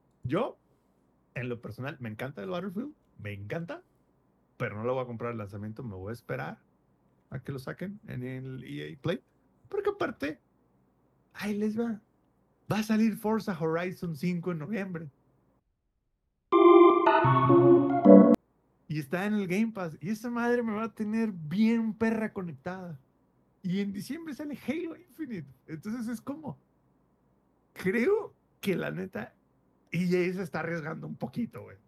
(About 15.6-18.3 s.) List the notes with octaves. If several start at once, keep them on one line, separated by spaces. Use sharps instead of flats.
E4 F4 G4 C6 D6
E5 A5 A#5 D#6 E6 F#6
C3 C#6
C#4 F4
F5
G3 A#3 D4 B4 C#5 E5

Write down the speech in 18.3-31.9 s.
Y está en el Game Pass. Y esa madre me va a tener bien perra conectada. Y en diciembre sale Halo Infinite. Entonces es como. Creo que la neta. EA se está arriesgando un poquito, güey.